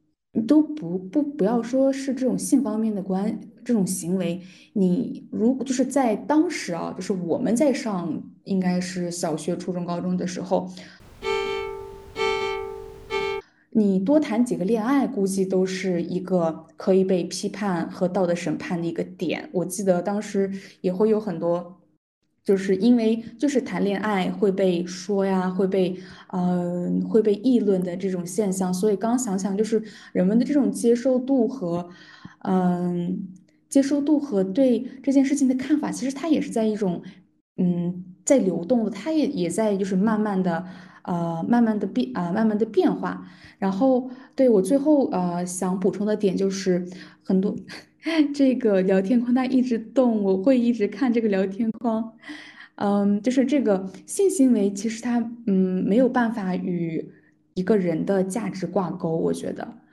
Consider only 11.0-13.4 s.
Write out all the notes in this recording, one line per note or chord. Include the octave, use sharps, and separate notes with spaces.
G4 A4
G4 A4
G4 A4